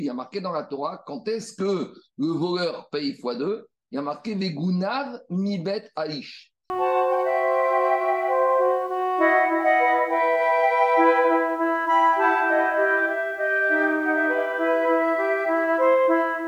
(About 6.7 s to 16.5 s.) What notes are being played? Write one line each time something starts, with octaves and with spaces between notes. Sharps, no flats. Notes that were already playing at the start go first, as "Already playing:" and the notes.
Already playing: F#4
C5 F#5 A5
F#4 G5
F#5
E5 G5
C5
F#4
F#4
C5
F#4
F#4
E4 D#5 F#5
E4
G5
D#5 F#5
B4
B4 E5 G5
B4
B4
E4
E4
E4
E4 G5 B5
G5
G4 F#5 A5
E4 D#5 F#5
G4 D#5
G4 E5
G4 D#5
D#4 E5
G4
F#5
E5
B4
E5
E4 E5
E4
G4
E4
C5
E4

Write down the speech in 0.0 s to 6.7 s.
il y a marqué dans la Torah, quand est-ce que le voleur paye x2 il y a marqué Vegunav mibet aish.